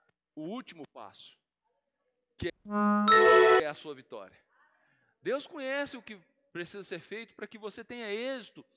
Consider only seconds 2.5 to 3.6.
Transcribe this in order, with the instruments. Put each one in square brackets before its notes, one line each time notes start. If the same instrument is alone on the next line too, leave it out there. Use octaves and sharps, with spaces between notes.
[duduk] G#3
[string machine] F#4 B4 E5 [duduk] A4 [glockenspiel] E6 A#6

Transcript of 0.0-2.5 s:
o último passo, que